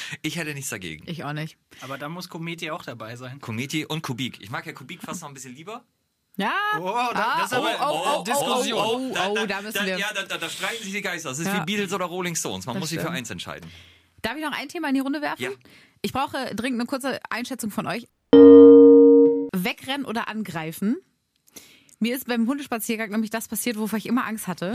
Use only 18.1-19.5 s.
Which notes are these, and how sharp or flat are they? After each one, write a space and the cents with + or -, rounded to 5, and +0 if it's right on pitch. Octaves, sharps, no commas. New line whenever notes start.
C#4 +20 A#4 +0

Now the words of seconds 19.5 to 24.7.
Wegrennen oder angreifen? Mir ist beim Hundespaziergang nämlich das passiert, wovor ich immer Angst hatte.